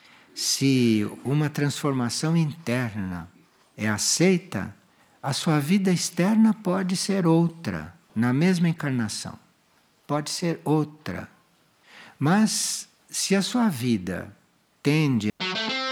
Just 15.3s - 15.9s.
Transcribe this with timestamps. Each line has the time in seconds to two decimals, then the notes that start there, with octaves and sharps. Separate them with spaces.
15.40 F#3
15.55 A3
15.69 C4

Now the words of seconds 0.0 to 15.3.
se uma transformação interna é aceita, a sua vida externa pode ser outra, na mesma encarnação. Pode ser outra. Mas se a sua vida tende